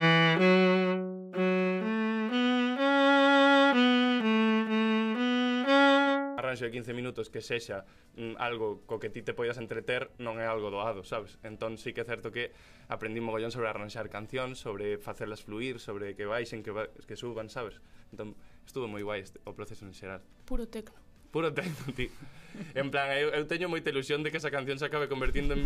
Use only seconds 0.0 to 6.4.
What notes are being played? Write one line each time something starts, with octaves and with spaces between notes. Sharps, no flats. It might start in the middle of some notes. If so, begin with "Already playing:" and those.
Already playing: E3
F#3
F#3
A3
B3
C#4
B3
A3
A3
B3
C#4